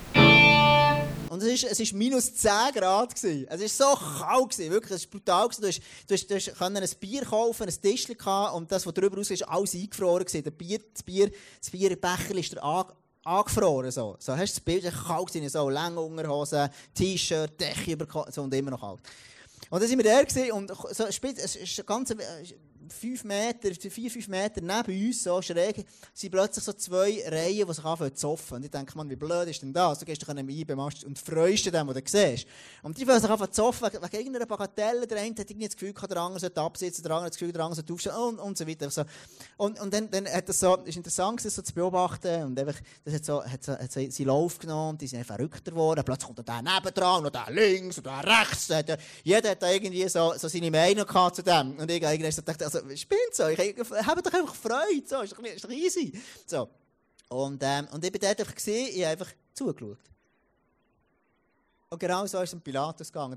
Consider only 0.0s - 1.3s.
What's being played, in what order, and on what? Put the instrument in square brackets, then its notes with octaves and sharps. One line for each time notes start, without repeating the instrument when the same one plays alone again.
[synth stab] E2 C#3 E3 A3 [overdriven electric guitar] D4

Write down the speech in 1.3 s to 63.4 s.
Und es ist, es ist minus 10 Grad gewesen. Es ist so kalt gewesen, wirklich, es ist brutal gewesen. Du hast, du hast, du hast können ein Bier kaufen, ein Tischchen gehabt, und das, was drüber raus ist, alles eingefroren gewesen. Der Bier, das Bier, das Bierbecher ist an, angefroren, so. So, hast du das Bild, kalt gewesen, so, lange Unterhosen, T-Shirt, Decke über, so, und immer noch kalt. Und dann sind wir da gewesen, und so, spät, es ist ganz, fünf Meter, vier, fünf Meter neben uns, so schräg, sind plötzlich so zwei Reihen, die sich anfangen zu zoffen. Und ich denke, man, wie blöd ist denn das? Du gehst doch an einem IBE-Mast und freust dich dem, was du siehst. Und die fangen sich anfangen zu zoffen, wegen, irgendeiner Bagatelle. Der eine hat irgendwie das Gefühl, der andere sollte absitzen, der andere hat das Gefühl, der andere sollte aufstehen, und, und so weiter. So. Und, und dann, dann hat das so, ist interessant, das so zu beobachten, und einfach, das hat so, hat so, hat so seinen Lauf genommen, die sind einfach verrückter geworden. Plötzlich kommt der nebendran, und der links, und der rechts. Jeder hat da irgendwie so, so seine Meinung gehabt zu dem. Und ich irgendwann so dachte, also, spinnt so, ich habe doch einfach Freude, so, ist doch, ist doch easy. So. Und, ähm, und ich bin dort einfach gesehen, ich habe einfach zugeschaut. Und genau so ist es Pilatus gegangen.